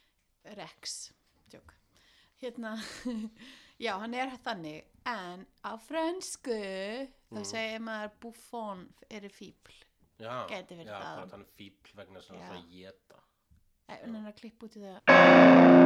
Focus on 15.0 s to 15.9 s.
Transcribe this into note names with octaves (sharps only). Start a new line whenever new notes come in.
F2 C4 C#5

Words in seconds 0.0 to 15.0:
Rex, tjók hérna, já, hann er þannig en á frönsku þá Mm. segir maður buffon er fíbl Já, já, það. bara þannig fíbl vegna þess að Já. hann er að geta. en hann er að klippa út í það